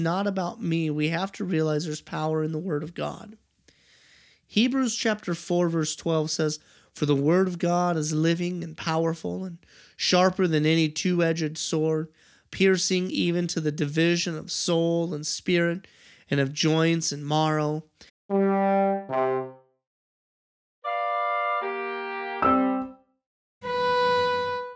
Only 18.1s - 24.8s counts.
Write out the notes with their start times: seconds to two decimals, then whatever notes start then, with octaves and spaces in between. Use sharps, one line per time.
18.31 G3
19.10 C3
20.85 B4 D5 F5
21.62 A#3 G4
22.42 G3 C4 E6
23.67 B4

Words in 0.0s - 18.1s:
not about me, we have to realize there's power in the Word of God. Hebrews chapter 4, verse 12 says, For the Word of God is living and powerful and sharper than any two edged sword, piercing even to the division of soul and spirit and of joints and marrow,